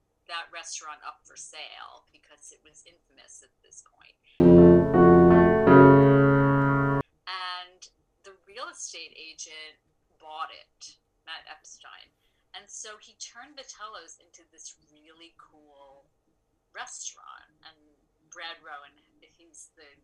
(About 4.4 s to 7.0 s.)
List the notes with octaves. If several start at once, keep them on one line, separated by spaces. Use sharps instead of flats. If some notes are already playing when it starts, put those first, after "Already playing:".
Already playing: F2 C#3
A3
F2 F#4
A3
F#2 C#3